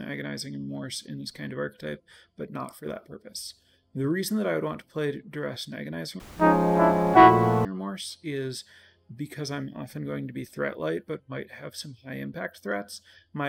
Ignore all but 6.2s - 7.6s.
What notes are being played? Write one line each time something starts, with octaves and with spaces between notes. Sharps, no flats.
F3 G#3 C#4 D#4
D4 E4
A#2 F3 A3 E4 F#4